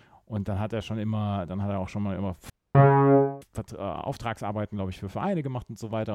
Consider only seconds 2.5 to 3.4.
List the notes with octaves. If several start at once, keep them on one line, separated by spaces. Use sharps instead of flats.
C#3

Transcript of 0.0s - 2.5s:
Und dann hat er schon immer, dann hat er auch schon mal immer